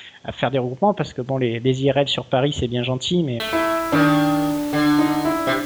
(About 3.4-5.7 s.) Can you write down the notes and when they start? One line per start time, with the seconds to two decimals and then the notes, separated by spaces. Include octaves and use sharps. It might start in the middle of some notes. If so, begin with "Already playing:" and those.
Already playing: A3
3.53 E4
3.92 D#3 D4
4.73 D3
4.99 D#4
5.25 E4
5.47 C3